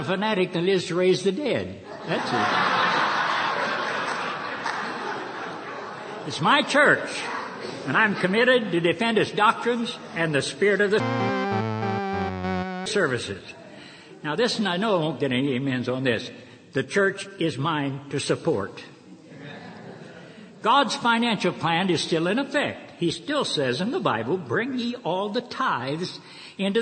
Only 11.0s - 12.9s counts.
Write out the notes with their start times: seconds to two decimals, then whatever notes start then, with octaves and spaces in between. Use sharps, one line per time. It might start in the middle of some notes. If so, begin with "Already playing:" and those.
Already playing: A#2 C4
11.20 G3
11.51 A2
11.82 G3
12.13 F#2
12.44 F#3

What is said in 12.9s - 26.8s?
services. Now this, and I know I won't get any amens on this. The church is mine to support. God's financial plan is still in effect. He still says in the Bible, bring ye all the tithes into